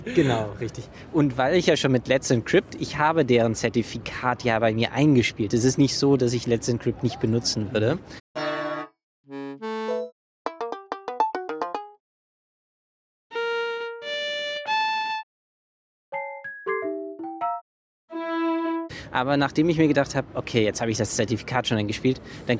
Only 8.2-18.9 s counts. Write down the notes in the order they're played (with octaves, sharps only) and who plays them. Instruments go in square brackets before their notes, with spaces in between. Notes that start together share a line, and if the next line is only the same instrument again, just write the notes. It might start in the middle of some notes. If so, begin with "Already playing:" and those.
[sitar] B2 D3 E4
[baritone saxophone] C#3
A3
[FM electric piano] B4 E5
[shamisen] E4
A#3
G4
G4
B3
A5
F#4
D#3
F3
G#4
[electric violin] A#4
D5
A5
[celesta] C#5 G#5 A5 C7
G#6
G4 A4 C6 D6 G#6 C7
D#4 G4 E5
E4 G5
F5 A#5 E6
[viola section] E4